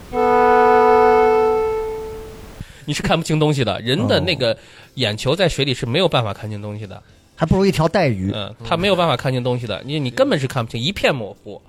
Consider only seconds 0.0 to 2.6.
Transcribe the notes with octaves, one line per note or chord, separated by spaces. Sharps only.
B3 A4